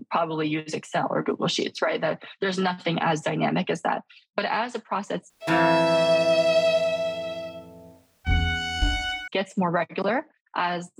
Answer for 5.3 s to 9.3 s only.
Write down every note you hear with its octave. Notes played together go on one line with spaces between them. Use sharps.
F2 A2 E3 E5
E2 C#4 F#5
C#4 D#4